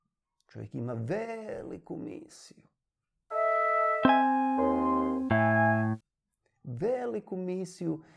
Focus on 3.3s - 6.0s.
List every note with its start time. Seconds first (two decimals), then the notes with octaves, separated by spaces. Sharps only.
3.32 A4 D#5 E5
4.05 C4 G#5
4.57 D#2 C6
5.31 A2 E5 G#5